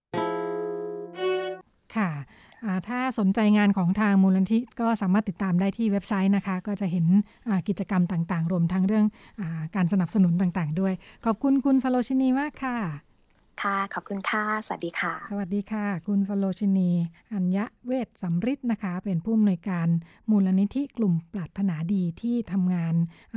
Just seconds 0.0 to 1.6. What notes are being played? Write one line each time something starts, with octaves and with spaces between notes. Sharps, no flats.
F3 E4 G#4
F#4 D5